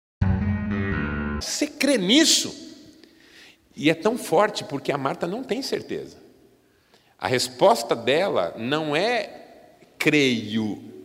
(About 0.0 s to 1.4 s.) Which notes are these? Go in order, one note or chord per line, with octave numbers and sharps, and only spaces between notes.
F#2
G#3
G2
D2